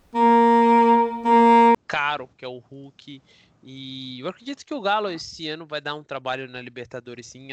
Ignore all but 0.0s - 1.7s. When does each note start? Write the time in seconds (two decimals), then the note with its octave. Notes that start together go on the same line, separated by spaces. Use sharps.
0.15 A#3
1.25 A#3